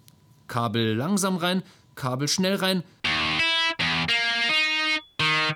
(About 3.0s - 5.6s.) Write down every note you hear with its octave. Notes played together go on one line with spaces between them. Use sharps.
D#2
E4
E2
A#3
D#4
D#3